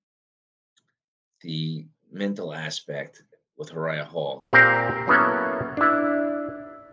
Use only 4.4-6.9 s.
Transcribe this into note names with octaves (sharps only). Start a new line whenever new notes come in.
A#2 C4 G4 A#4 C5 F5
F#3 A#3 B3 C#4 E4 A4
D4 E4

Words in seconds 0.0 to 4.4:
the mental aspect with Uriah Hall.